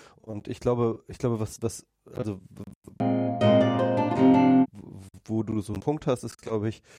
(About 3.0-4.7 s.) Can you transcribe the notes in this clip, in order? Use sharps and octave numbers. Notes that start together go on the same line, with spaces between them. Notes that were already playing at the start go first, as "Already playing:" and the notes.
Already playing: A#2 G#3 C4
A#2 G#3 C4 D#5
D5
C5
D4
F4
C3 F3 C4 D#4
D4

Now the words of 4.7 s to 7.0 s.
wo du so einen Punkt hast, ist, glaube ich,